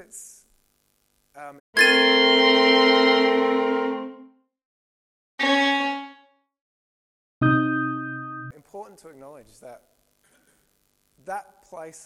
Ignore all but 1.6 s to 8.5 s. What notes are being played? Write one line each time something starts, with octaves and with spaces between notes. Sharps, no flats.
A3 C4 A#4 C6 G#6 A6 D#7
C#4
C3 D#4 D#6 G6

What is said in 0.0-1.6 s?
it's um,